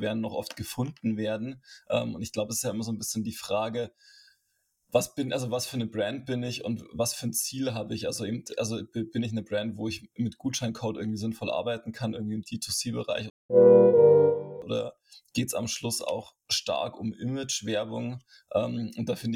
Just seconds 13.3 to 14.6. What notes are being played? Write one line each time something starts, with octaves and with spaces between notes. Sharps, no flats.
A#2 G3 B4
G2 D3 G3 A#4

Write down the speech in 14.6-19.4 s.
oder geht es am Schluss auch stark um Image-Werbung? Ähm, und da finde